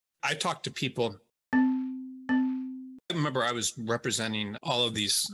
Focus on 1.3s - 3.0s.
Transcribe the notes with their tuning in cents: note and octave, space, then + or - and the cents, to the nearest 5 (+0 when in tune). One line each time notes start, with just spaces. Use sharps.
C4 -15
C4 -15